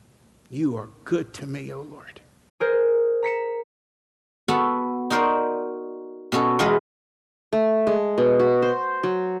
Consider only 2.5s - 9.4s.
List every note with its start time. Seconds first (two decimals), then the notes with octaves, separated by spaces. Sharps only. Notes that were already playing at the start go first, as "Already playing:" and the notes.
2.60 G#4 A#4 C5
3.23 A#5 B6 C#7 E7
4.48 B3 F#4 A4 F#5 A5
5.10 D#4 F#4 A#4 C5 D5
6.32 B2 C#4 F#4 A4
6.59 E2 F#3 G#3 F4 B4 D#5
7.53 A3
7.87 G#3
8.18 B2
8.40 F#4
8.62 C5
9.03 F#3